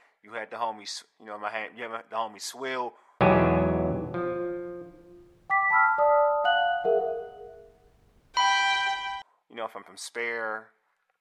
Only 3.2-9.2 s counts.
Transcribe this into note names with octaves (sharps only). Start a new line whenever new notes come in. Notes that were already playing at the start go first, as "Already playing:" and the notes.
B1 E2 F#3 G#3 G4 G#5
F3
G5 D6 B6
A5 B5 E6 F6
D5 A5 D#6
F5 F#5 F#6 F#7
G#4 A#4 E5 F#5
G5 B5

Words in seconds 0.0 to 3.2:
you had the homies, you know, my hand, you have the homie Swill,